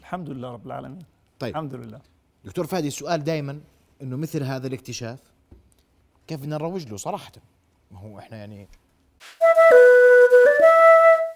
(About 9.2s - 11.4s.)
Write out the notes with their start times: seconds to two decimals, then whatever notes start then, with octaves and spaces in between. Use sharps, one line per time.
9.42 E5
9.56 E5
9.72 B4
10.31 B4
10.46 D5
10.61 E5